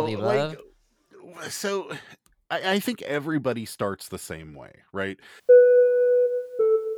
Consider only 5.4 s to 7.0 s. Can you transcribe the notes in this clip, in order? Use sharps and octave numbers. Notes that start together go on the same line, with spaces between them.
B4
A4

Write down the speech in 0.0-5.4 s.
the above. like so I, I think everybody starts the same way right